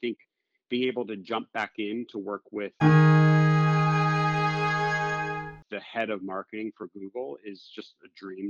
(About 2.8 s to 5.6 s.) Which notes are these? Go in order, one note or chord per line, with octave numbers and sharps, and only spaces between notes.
D#3 D#4 G#4 G#5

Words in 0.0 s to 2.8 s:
think being able to jump back in to work with